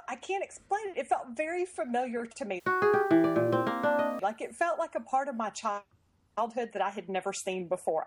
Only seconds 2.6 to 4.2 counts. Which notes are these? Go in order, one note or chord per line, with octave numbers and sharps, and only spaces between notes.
F#4
G#4
G4
E3
D5
A#2
C4
A#3
D4
D#5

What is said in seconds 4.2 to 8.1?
Like it felt like a part of my childhood that I had never seen before.